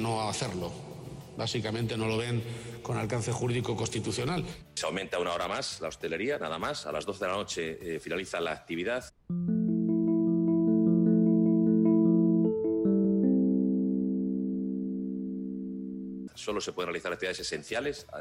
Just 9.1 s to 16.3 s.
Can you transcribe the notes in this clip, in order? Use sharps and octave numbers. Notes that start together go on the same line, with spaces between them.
F3
A3
E4
E4
E4
F3
E4
A3
F3
A3
E4
E4
A3
E4
F3
A3
A4
E4
G3
G3
C4